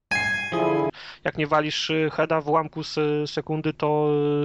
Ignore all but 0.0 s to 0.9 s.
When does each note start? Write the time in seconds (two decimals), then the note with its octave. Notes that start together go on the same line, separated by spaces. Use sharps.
0.12 G#5 C7 D#7
0.52 D3 F3 E4 G#4